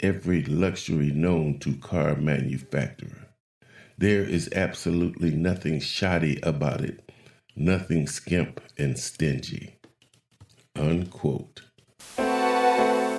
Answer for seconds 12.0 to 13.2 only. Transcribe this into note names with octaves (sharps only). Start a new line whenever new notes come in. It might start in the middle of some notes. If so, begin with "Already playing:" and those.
A3 C4 F#4 B4 F#5 A5
A3 C4